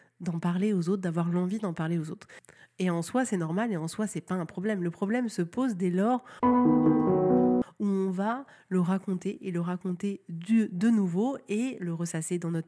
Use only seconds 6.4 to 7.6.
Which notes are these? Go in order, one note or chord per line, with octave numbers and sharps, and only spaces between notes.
B3 B5
D#3
D#3
F#3
B3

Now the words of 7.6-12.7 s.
où on va le raconter et le raconter de nouveau et le ressasser dans notre